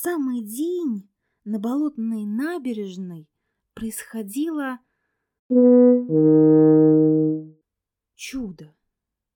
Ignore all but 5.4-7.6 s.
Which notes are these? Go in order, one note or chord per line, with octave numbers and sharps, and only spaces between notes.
B3
D#3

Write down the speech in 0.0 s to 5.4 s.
самый день на болотной набережной происходило